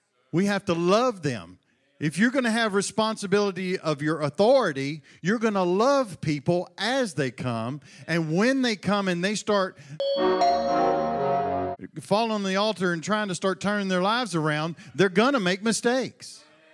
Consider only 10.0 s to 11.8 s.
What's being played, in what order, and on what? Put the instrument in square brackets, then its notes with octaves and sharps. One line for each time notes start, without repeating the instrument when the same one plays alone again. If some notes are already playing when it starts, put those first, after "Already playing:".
Already playing: [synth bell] C#5
[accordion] F#3 A#3 D#4 F#4
[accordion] D#2 [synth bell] F5
[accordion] D#3 F#3 C4
D#2
C#3 F#3
F#2